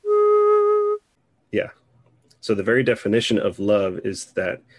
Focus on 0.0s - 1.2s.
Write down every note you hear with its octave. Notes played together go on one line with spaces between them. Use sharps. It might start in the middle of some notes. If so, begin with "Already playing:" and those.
G#4